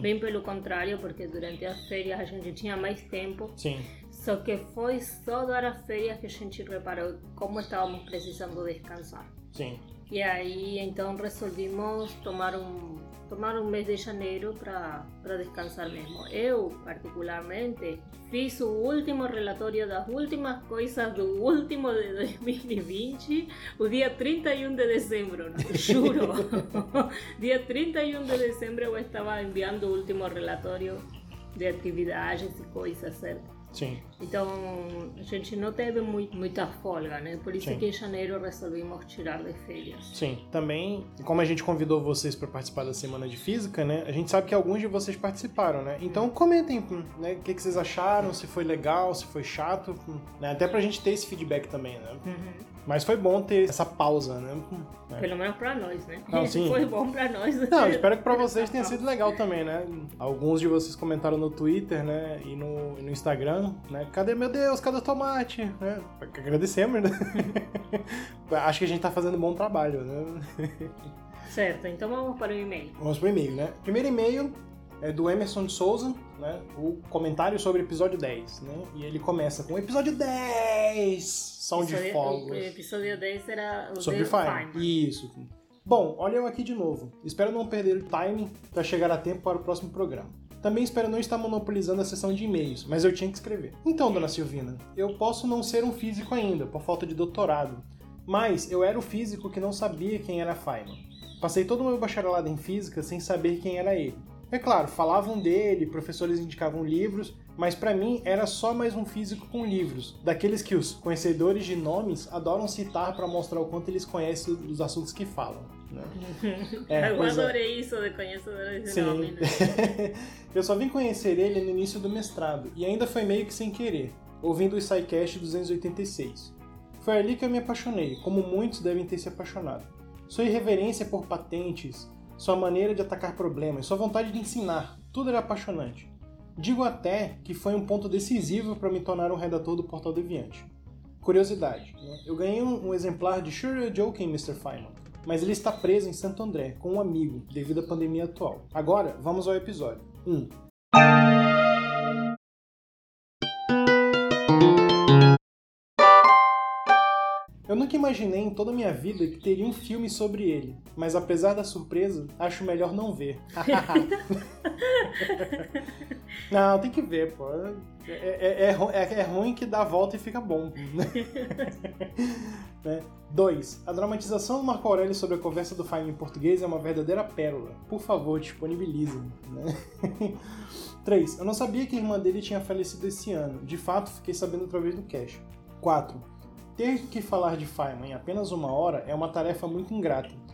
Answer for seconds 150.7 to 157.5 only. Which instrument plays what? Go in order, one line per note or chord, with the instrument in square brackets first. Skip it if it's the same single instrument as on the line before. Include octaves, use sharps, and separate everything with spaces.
[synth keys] D3 A#3 [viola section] D#5 F5 [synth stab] G5 A5 D#6
[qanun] G5
B3
B4
F5
D#5
D#3
F3
A4
C6
C#3
G#5
[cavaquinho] G4 B4 D5
G5 C6
D5 G5